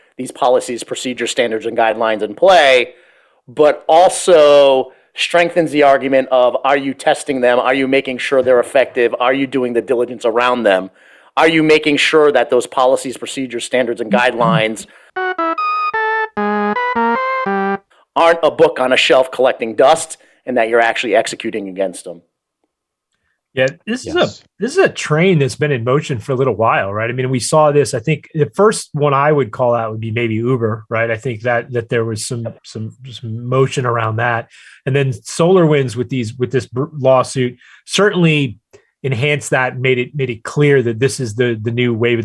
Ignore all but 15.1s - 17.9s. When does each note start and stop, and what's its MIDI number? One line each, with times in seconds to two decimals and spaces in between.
15.16 15.32 66
15.38 15.53 64
15.58 15.89 87
15.94 16.25 69
16.37 16.73 56
16.76 16.93 71
16.96 17.15 58
17.15 17.44 72
17.46 17.75 55